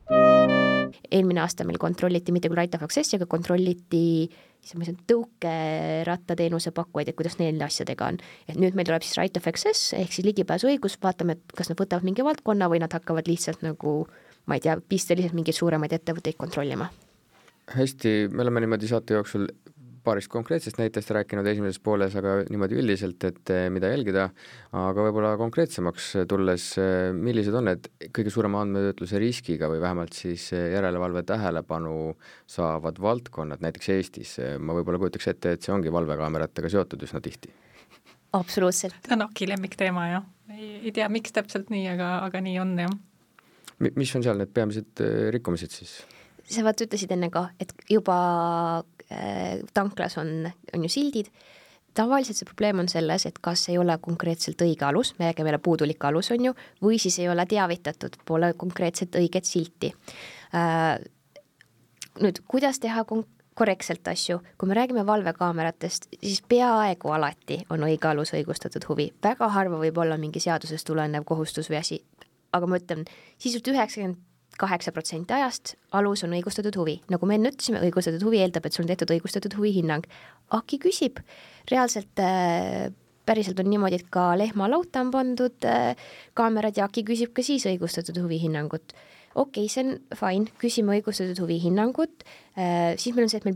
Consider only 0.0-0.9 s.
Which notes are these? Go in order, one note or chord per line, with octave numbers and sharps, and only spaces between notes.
C3 G3 C4 D#4 D#5
D5